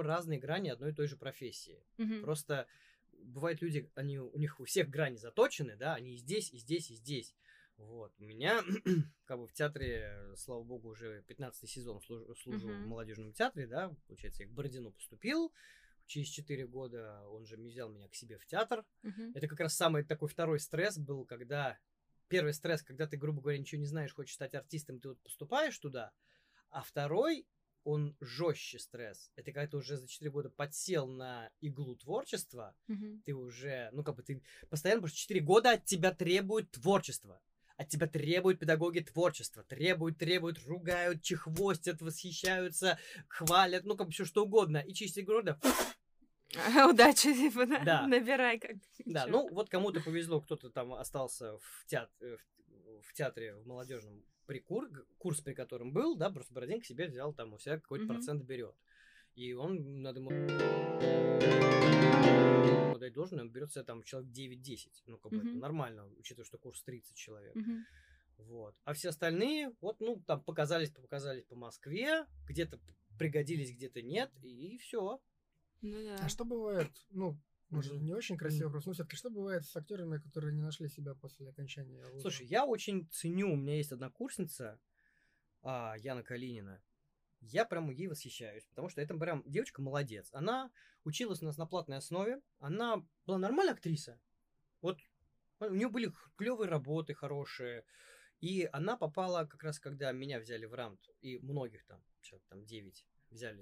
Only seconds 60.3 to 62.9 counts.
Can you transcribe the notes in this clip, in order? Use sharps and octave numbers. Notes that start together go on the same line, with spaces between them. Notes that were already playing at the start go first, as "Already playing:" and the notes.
Already playing: D3 F3
A#4
E3 G3 A#3 A4
C3 E3 A3
C3 D#3 G3 B4
C5
D5
C#5
C3 D#3 G3 A#3 C5
A#4
G4
C#4
C3 F3 G#3 B3 D4
D3 F#3 A3